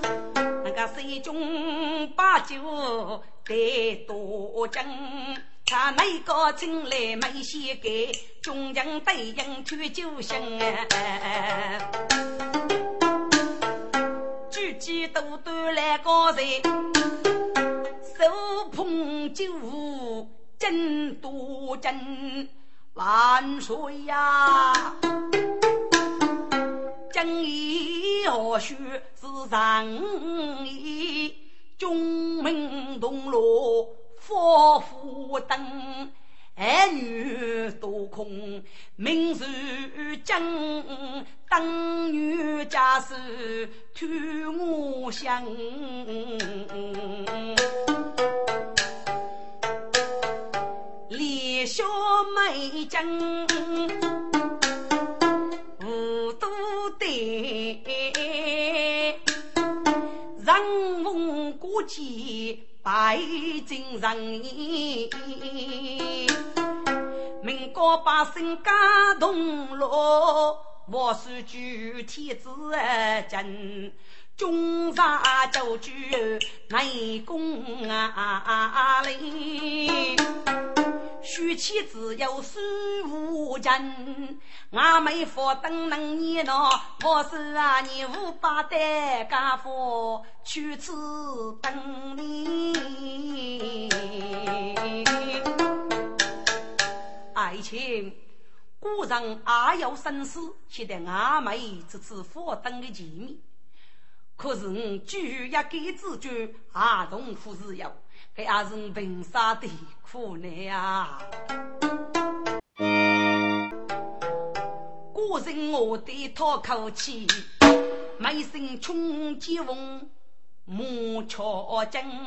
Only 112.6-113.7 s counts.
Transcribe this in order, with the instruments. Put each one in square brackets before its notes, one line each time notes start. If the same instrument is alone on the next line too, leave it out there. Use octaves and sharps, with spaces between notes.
[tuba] G#2 [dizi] D#5 [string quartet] F5 A#5 D6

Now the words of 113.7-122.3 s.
古人我得讨口气，没心冲击风，莫瞧真